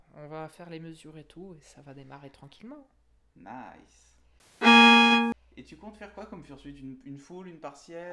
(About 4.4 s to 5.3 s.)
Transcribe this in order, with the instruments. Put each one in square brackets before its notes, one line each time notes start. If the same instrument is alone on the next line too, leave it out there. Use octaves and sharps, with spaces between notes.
[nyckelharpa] A#3 G#5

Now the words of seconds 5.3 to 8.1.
Et tu comptes faire quoi comme Fursuite? Une, une full, une partielle?